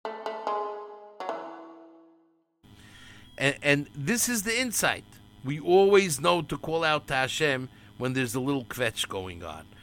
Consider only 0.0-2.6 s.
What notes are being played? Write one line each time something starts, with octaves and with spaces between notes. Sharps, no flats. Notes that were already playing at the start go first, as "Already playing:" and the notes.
A3
A3
G#3
F#3
E3